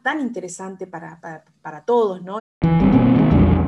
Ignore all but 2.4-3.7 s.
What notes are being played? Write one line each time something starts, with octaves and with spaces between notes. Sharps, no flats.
E3
G1 G3 C4
B2 A#3 C4
D#3 G#3
A#1 E2 D3 G3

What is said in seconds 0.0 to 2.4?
tan interesante para, para, para todos, ¿no?